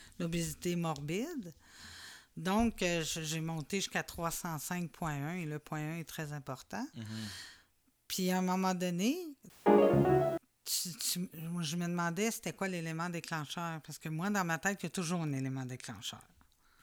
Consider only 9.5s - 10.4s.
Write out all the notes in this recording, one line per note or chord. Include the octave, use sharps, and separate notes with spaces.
G3 G#3 D4 F4 G#4 A#4
C#5 D#5
C#2 F4
E4 F#4
E5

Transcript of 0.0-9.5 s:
l'obésité morbide. Donc, euh, j'ai monté jusqu'à 305.1 et le point 1 est très important. Puis à un moment donné,